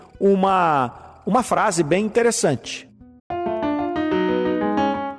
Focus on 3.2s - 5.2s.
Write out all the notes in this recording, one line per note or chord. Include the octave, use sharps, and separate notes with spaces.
F4
A3
D4
F4
D#4
F#3
B3
D#4
G#3
C#4
C#4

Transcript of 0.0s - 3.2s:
uma, uma frase bem interessante,